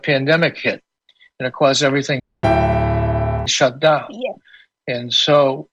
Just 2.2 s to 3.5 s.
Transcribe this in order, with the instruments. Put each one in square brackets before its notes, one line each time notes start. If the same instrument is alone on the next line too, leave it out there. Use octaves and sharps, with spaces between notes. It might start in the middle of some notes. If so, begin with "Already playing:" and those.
[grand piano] D1 E4 G5